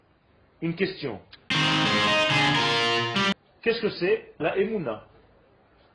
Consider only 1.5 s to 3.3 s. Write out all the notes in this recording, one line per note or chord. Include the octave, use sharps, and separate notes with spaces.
D#3 C4
G#3 C5
D#4
D3 G#4
F4 A#4
G3